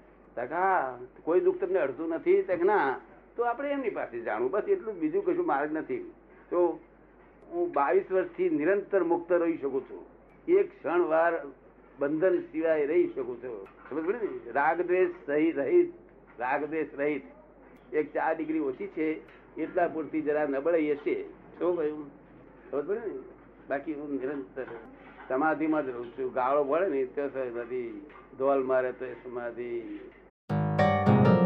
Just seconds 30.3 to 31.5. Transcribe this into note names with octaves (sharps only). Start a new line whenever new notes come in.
G#1
G2 C#5 D5 F#5 A#6
A#1 G#2 C3 G#3 A#6
F3 F#3 A4 A#4 D5